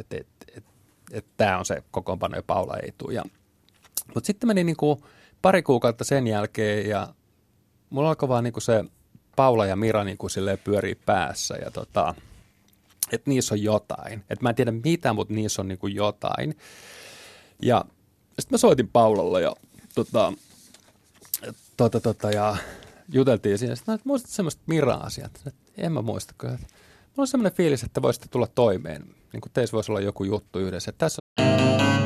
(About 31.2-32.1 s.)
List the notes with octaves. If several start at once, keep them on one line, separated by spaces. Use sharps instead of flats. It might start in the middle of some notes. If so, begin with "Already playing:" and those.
G#2 C3 D#3 A#3
C3
C#3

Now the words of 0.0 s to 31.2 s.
että et, et, et, tämä on se kokoonpano ja Paula ei tule. Mutta sitten meni kuin pari kuukautta sen jälkeen ja mulla alkoi vaan kuin se Paula ja Mira niin kuin pyörii päässä ja tota, että niissä on jotain. Että mä en tiedä mitä, mutta niissä on niin kuin jotain. Ja sitten mä soitin Paulalle ja, tota, tota, tota, ja juteltiin siinä. Sitten että muistat semmoista Mira-asiat. En mä muista kyllä. Mulla on semmoinen fiilis, että voisitte tulla toimeen. Niin kuin teissä voisi olla joku juttu yhdessä. Että tässä